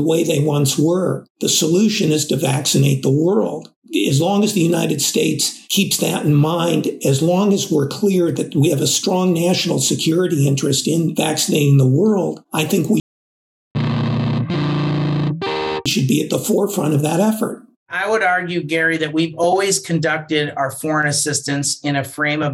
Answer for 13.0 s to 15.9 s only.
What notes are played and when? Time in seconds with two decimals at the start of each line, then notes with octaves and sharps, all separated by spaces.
13.76 D2 A#2
14.50 D3 F3
15.42 G4 A#4